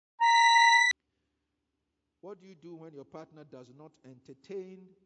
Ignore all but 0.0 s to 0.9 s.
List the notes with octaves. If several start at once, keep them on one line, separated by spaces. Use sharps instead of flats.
A#5 B6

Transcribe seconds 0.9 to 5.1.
What do you do when your partner does not entertain